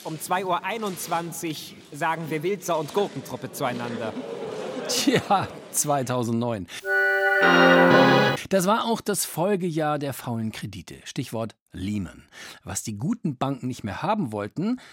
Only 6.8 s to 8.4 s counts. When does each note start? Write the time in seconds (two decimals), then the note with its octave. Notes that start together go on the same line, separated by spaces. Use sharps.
6.84 G4 D5 F#6
7.42 F2 A#4 F6
7.90 C#3 G#3 B4